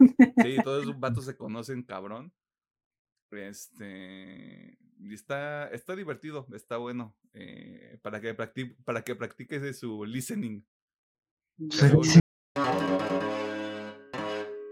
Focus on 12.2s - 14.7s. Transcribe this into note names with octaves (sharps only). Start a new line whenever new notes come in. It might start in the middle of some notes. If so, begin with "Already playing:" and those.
C#3
B2
F#2
G#2
F#2
G#2
F#2
G#2
B2
G#2